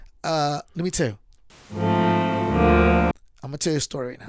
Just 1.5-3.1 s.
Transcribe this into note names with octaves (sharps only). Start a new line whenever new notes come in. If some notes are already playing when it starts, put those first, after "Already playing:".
G#2 F3 A3 C4
D2 D3 F3 A#3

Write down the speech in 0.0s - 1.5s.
uh, let me tell you,